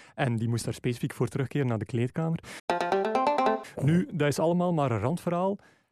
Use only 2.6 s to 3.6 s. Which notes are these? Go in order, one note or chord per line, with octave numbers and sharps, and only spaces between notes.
F3
F3
G3
A3
C4
D4
C4
A3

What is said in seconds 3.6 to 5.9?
Nu, dat is allemaal maar een randverhaal.